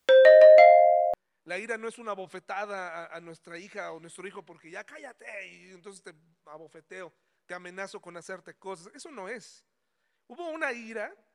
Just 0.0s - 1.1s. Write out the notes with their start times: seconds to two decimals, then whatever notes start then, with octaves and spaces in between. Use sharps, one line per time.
0.09 C5
0.25 D#5
0.42 D#5
0.58 F5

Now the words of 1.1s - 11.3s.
La ira no es una bofetada a, nuestra hija o nuestro hijo porque ya cállate y entonces te abofeteo, te amenazo con hacerte cosas. Eso no es. Hubo una ira